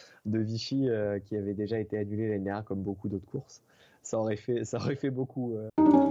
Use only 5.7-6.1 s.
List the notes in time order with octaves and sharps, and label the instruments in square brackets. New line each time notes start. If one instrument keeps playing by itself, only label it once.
[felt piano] D#4
D4
C#4